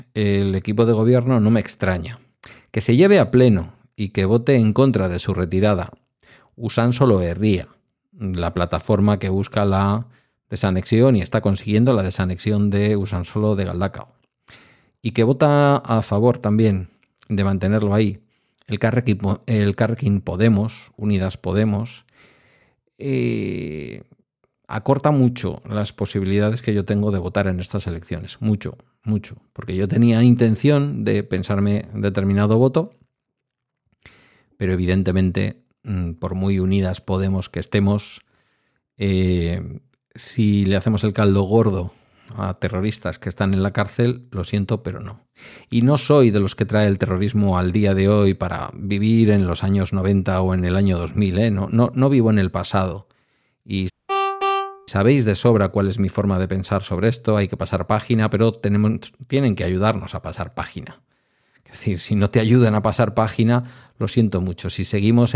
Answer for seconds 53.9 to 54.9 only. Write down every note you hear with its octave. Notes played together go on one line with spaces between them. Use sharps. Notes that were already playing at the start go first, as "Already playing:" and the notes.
G4
G4